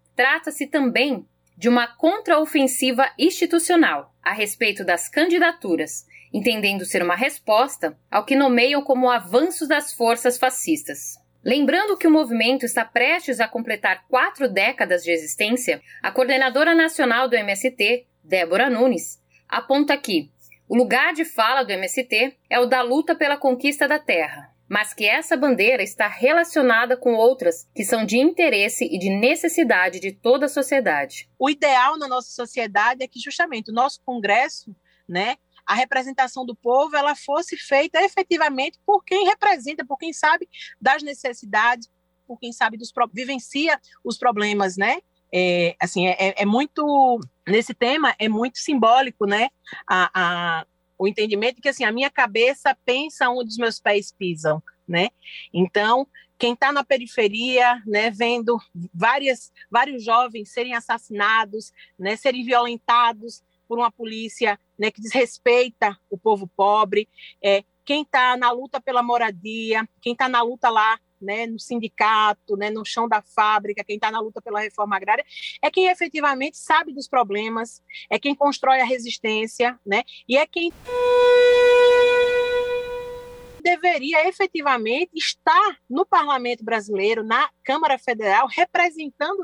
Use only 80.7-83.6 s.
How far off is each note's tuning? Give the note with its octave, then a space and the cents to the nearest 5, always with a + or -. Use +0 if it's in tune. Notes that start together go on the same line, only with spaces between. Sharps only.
B4 -15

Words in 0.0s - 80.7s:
trata-se também de uma contraofensiva institucional a respeito das candidaturas, entendendo ser uma resposta ao que nomeiam como avanços das forças fascistas. Lembrando que o movimento está prestes a completar quatro décadas de existência, a coordenadora nacional do MST, Débora Nunes, aponta que o lugar de fala do MST é o da luta pela conquista da terra, mas que essa bandeira está relacionada com outras que são de interesse e de necessidade de toda a sociedade. O ideal na nossa sociedade é que justamente o nosso Congresso, né, a representação do povo, ela fosse feita efetivamente por quem representa, por quem sabe das necessidades, por quem sabe dos vivencia os problemas, né? É, assim, é, é, é muito nesse tema é muito simbólico, né? A, a, o entendimento que assim a minha cabeça pensa onde os meus pés pisam, né? Então quem está na periferia, né, vendo várias, vários jovens serem assassinados, né, serem violentados por uma polícia né, que desrespeita o povo pobre, é, quem está na luta pela moradia, quem está na luta lá né, no sindicato, né, no chão da fábrica, quem está na luta pela reforma agrária, é quem efetivamente sabe dos problemas, é quem constrói a resistência, né, e é quem